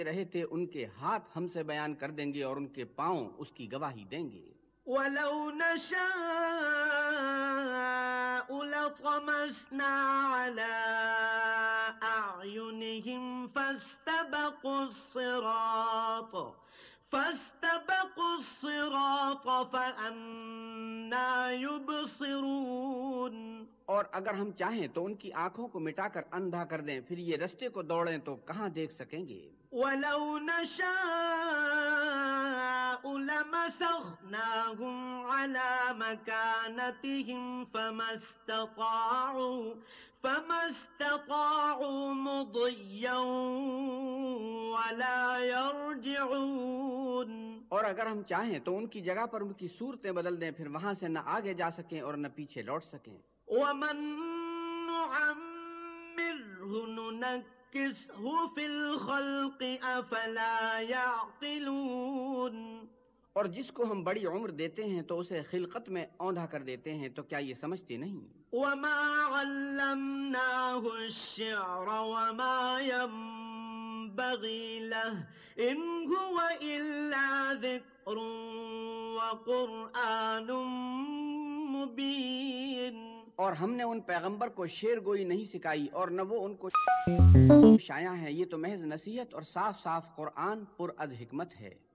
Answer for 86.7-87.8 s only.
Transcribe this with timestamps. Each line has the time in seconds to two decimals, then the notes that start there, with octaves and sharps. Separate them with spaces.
86.75 D#6
86.88 F#5
87.07 F3
87.19 F2
87.35 C3
87.50 D4
87.63 A3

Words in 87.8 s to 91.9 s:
شایع ہے یہ تو محض نصیحت اور صاف صاف قرآن پر از حکمت ہے۔